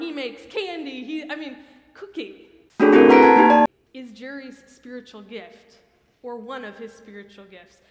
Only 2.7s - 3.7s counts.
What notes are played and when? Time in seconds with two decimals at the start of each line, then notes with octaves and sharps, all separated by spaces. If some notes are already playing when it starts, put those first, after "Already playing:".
2.80 A3 C#4 D4 F#4 G#4 A4
2.93 C4 E4 F#4 G4 A4 A#4
3.09 B4 F#5 A#5 B6 D7
3.23 A5 G#6
3.36 A#3 D#4 G4
3.50 D5 A5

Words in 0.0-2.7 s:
He makes candy. He, I mean, cooking